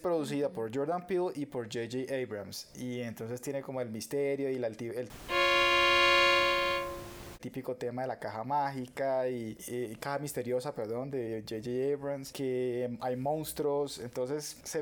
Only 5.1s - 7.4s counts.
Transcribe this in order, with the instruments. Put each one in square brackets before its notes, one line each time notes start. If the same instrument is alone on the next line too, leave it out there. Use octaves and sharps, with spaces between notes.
[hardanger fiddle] F4 C#5